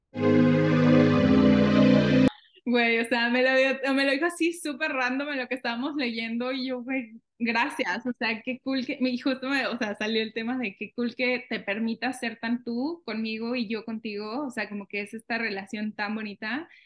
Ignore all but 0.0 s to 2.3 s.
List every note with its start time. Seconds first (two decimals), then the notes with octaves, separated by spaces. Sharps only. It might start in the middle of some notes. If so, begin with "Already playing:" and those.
0.12 G#2 D#3 B3 G#4 C5
0.61 B4 D5
1.10 F2 D3 G#3 C4
1.58 C5 D#5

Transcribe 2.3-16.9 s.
güey, o sea, me lo, me lo dijo así súper random en lo que estábamos leyendo, y yo, güey, gracias, o sea, qué cool que, y justo me, o sea, salió el tema de qué cool que te permita ser tan tú conmigo y yo contigo, o sea, como que es esta relación tan bonita,